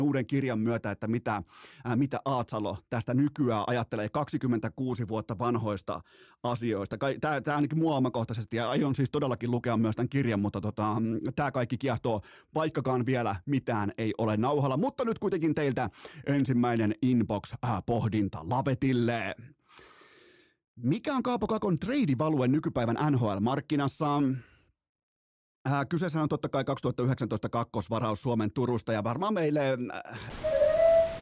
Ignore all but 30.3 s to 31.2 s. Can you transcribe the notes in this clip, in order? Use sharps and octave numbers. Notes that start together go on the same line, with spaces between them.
D#5
C#5
D5
D#5
E5